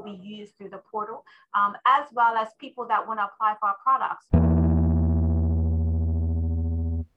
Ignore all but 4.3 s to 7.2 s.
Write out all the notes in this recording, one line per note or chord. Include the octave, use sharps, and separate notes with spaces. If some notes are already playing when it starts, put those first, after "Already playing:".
E2 E3 A#3